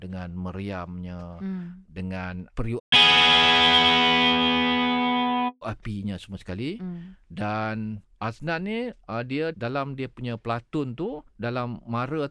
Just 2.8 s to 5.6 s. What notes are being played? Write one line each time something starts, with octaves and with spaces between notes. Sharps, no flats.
B3 G#4